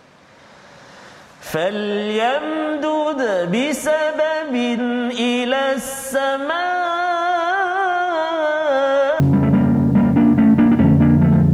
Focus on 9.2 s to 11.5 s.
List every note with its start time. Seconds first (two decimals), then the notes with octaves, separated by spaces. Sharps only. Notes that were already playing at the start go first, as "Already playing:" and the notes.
Already playing: F2 C#3
9.33 G3
9.43 A3
9.53 G3 A#3
9.95 G3 A#3
10.16 A#3 D4
10.38 A3 C#4
10.58 A#3 D4
10.71 D4
10.79 F2 D3 A3 C#4
11.00 A#3 D4
11.21 F3 A3
11.32 F3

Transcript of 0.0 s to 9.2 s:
فليمدد بسبب إلى السماء